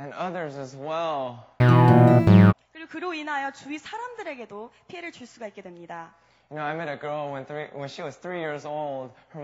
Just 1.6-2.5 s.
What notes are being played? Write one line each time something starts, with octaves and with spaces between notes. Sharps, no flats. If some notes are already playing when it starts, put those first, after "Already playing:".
Already playing: B2 D#4
E3
A#2
E4
G#2 F#3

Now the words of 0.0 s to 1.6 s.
And others as well.